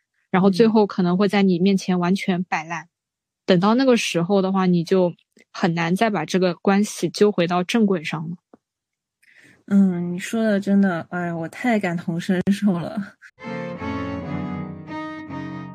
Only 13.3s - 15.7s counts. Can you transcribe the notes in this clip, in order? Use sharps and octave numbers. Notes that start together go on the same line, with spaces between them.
C#3 F3 A#3 A4 C5
F2 A2 C4 C#4 A4 C#5
F#2 D3 E3 B3 G#4
D#3
D#4
F#2 C#3 D#4